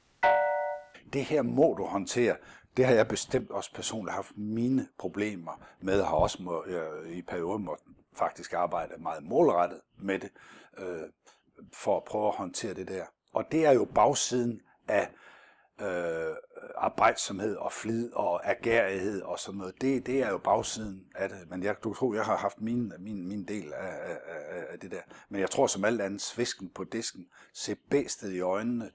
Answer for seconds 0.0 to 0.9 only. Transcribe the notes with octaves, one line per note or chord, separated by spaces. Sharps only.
D5 F5 F#5 A#5 F#6 B6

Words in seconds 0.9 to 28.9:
Det her må du håndtere. Det har jeg bestemt også personligt haft mine problemer med, har også må, øh, i perioder måtte faktisk arbejde meget målrettet med det, øh, for at prøve at håndtere det der. Og det er jo bagsiden af øh, arbejdsomhed og flid og agerighed og sådan noget. Det, det er jo bagsiden af det. Men jeg, du tror, jeg har haft min, min, min del af, af, af det der. Men jeg tror som alt andet, svisken på disken, se bæstet i øjnene.